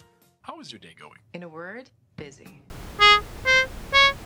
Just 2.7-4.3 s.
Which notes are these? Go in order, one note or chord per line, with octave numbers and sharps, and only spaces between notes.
G#4
C5
C#5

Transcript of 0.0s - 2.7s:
How is your day going? In a word, busy.